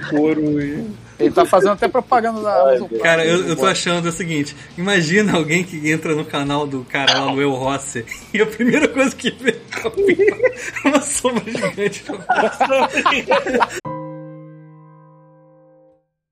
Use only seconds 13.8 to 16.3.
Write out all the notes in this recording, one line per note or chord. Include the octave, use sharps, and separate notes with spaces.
D#3 C5 B5